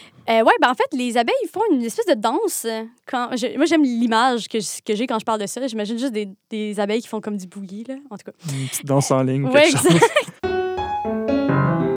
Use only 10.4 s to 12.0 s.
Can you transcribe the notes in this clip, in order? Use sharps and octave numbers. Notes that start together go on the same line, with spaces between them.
F#4
G#5
A3
C#4
F#1
E3
C3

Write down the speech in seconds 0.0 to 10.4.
Euh, ouais, ben en fait, les abeilles font une espèce de danse. euh, Quand, je- moi, j'aime l'image que, j'ai quand je parle de ça. J'imagine juste des, des abeilles qui font comme du boogie, là. En tout cas. Une petite danse en ligne. Chose. exact.